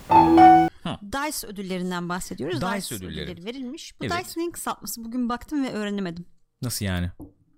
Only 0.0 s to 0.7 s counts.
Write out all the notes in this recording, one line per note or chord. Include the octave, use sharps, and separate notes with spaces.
E2 A5
G#5
E3
F#5